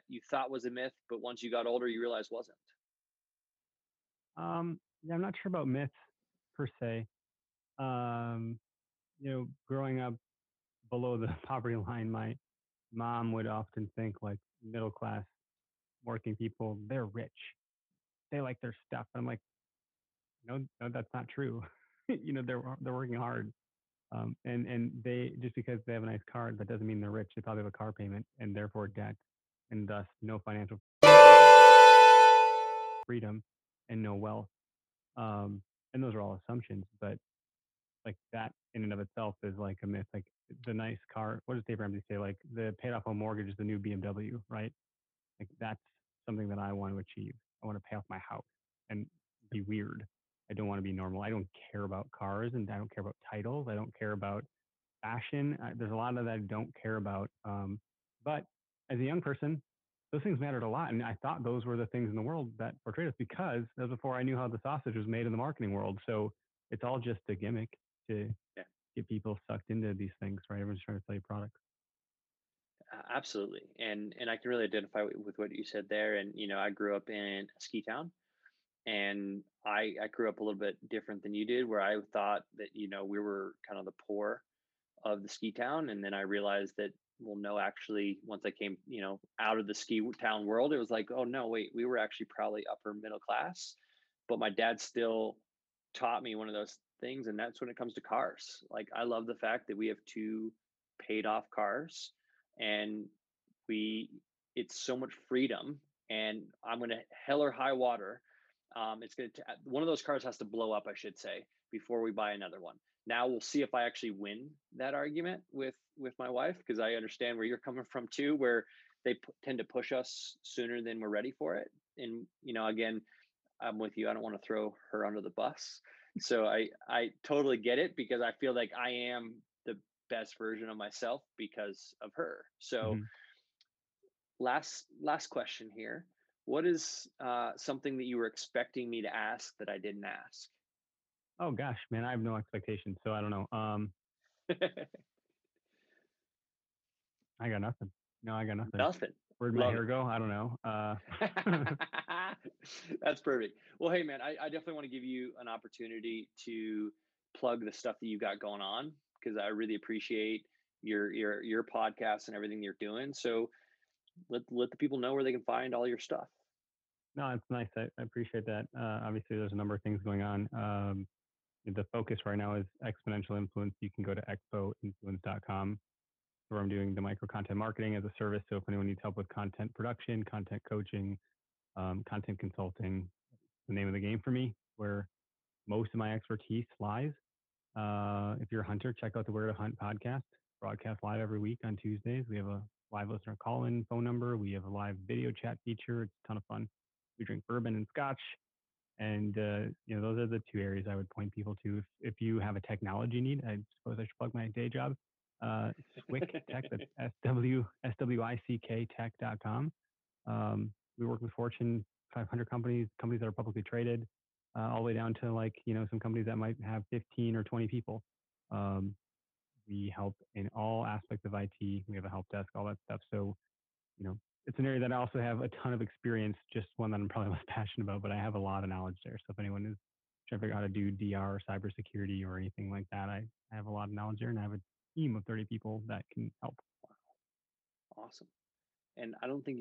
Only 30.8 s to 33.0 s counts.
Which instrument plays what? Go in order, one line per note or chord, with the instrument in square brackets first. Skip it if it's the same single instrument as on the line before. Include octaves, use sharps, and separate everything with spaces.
[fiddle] A4 B4 [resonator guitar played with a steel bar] C5 D5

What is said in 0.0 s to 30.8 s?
you thought was a myth, but once you got older, you realized wasn't? Um, yeah, I'm not sure about myths per se. Um, you know, growing up below the poverty line, my mom would often think like middle class working people, they're rich. They like their stuff. I'm like, no, no, that's not true. you know, they're they're working hard. Um, and and they just because they have a nice car, that doesn't mean they're rich. They probably have a car payment and therefore debt, and thus no financial